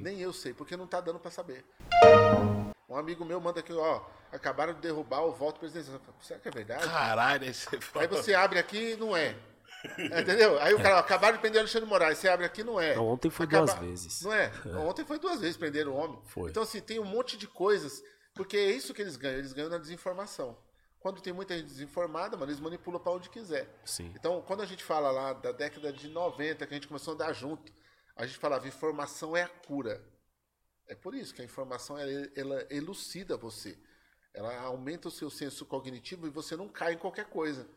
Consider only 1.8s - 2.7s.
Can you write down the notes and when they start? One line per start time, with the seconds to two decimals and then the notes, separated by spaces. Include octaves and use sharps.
1.92 F5
2.02 G#2 A#4 D#5
2.33 G#2